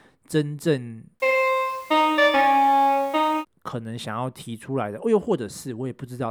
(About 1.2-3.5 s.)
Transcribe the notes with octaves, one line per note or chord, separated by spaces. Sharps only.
C5
D#4
D5
C#4
D#4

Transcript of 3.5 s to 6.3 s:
可能想要提出来的，哦，又或者是我也不知道。